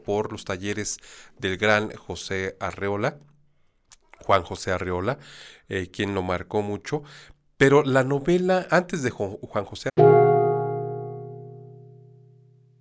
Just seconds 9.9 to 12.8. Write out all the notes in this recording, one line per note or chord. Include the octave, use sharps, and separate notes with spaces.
B2 D#3 F#4 G#4 F5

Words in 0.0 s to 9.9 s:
por los talleres del gran José Arreola, Juan José Arreola, eh, quien lo marcó mucho. Pero la novela, antes de Juan José